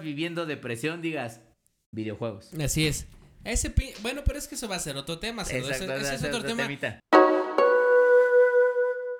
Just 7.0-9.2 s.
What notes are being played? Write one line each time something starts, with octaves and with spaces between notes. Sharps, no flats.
D#4 F#4 C#5
B4 C#5